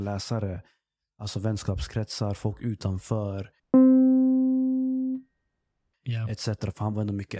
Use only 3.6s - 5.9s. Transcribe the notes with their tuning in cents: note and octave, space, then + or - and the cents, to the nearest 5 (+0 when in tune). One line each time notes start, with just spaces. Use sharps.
C4 -10